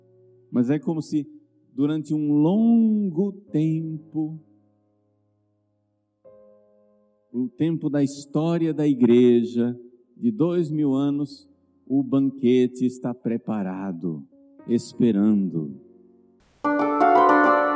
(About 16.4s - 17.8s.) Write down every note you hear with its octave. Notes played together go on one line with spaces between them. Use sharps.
D4
A4 D6
F#4 F5
C5 B5
D4
D5 D6 E6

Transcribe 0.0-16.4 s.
Mas é como se durante um longo tempo, o tempo da história da igreja, de dois mil anos, o banquete está preparado, esperando.